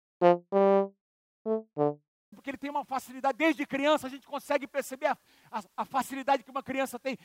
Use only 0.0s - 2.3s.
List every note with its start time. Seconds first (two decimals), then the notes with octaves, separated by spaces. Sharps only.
0.22 F3
0.53 G3
1.46 A3
1.78 D3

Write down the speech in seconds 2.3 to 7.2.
Porque ele tem uma facilidade, desde criança a gente consegue perceber a, a, a facilidade que uma criança tem.